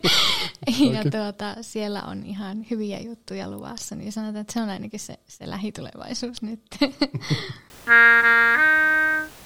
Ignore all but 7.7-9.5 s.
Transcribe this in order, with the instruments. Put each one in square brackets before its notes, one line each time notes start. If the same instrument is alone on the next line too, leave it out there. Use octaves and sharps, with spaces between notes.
[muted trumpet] A#3
A#3
D#4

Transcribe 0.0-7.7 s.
ja tuota, siellä on ihan hyviä juttuja luvassa, niin sanotaan, että se on ainakin se, se lähitulevaisuus nyt.